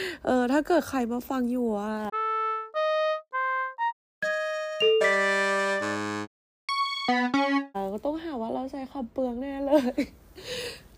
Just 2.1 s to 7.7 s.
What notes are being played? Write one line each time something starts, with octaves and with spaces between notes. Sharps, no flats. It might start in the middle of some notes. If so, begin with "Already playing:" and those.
A4
D#5
C5
A#5
D#5 G#6
A4 F7
G3 D5 D#5 B6
G#2
C#6
B3
C#4